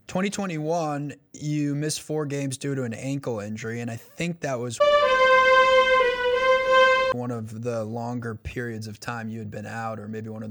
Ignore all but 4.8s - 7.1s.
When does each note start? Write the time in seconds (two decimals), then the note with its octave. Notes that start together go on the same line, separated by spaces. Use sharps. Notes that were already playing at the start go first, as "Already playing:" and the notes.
Already playing: D5
5.06 C5
6.03 B4
6.35 C5
6.68 C5